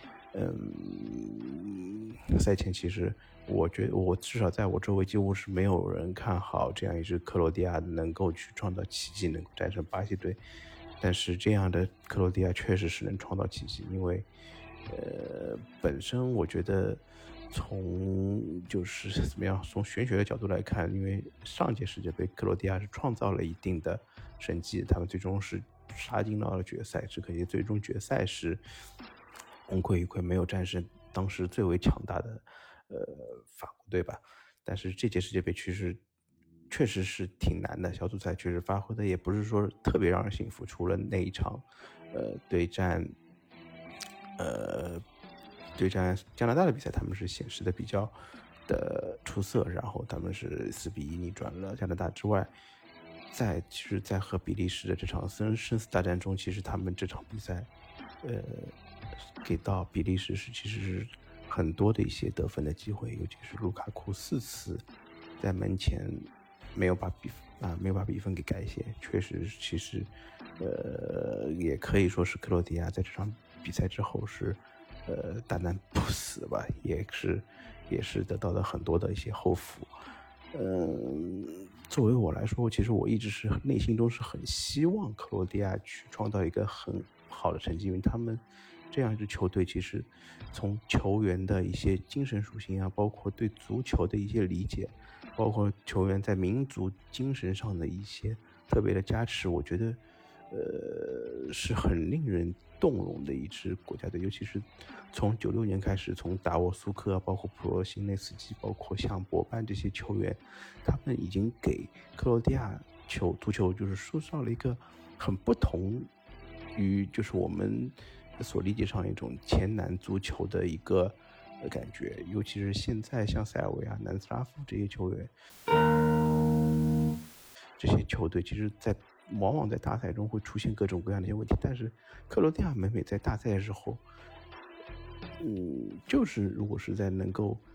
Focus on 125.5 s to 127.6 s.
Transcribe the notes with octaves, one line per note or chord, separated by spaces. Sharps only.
D#2 A#4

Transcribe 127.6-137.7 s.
这些球队，其实，在往往在大赛中会出现各种各样的一些问题。但是克罗地亚每每在大赛的时候，嗯，就是如果是在能够